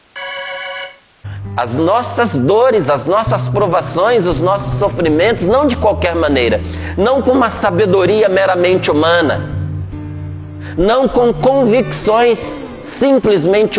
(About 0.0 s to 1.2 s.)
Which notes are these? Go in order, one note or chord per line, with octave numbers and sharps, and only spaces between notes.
C#5 F#5 B5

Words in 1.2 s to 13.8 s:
as nossas dores, as nossas provações, os nossos sofrimentos, não de qualquer maneira, não com uma sabedoria meramente humana, não com convicções simplesmente